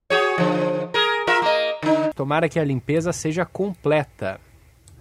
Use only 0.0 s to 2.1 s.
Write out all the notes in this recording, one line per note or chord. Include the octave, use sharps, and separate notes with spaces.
F#4 G#4 C#5
D3 F3
G#4 A#4
F4 A#4 E5
A#3 D#5
D3 D#4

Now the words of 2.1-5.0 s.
Tomara que a limpeza seja completa.